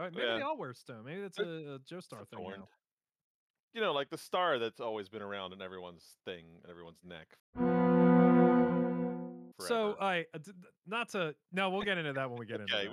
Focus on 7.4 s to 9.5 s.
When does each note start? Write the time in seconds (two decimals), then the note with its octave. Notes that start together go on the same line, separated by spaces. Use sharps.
7.57 F3 B3